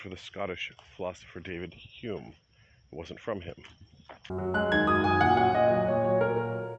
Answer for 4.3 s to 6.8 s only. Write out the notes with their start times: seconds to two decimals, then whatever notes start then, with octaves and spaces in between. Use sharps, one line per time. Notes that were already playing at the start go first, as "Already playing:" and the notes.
Already playing: F#2
4.38 F#3
4.54 G#3 F#6
4.72 D#3 G#6
4.87 F#2 D#6
5.04 F#2 G#5
5.21 A#2 F#5
5.37 F#3 F#5
5.55 A#2 D#5
5.71 F#3 D#5
5.88 A#2 C#5
6.05 F#3 C#5
6.21 A#2 A#4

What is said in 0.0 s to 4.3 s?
for the Scottish philosopher David Hume. It wasn't from him.